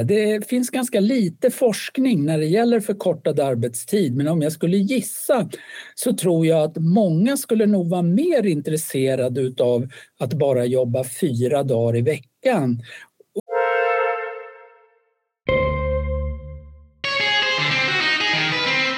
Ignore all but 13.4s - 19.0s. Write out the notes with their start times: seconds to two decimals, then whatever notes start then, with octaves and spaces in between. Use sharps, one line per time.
13.49 A4 A#4 C5 F5
15.49 D2 C5
17.05 C#5
17.20 G#4
17.43 C5
17.58 D3
17.71 C4
17.88 F#4
18.01 D#4
18.21 G#4
18.33 D#3
18.52 B4
18.66 C4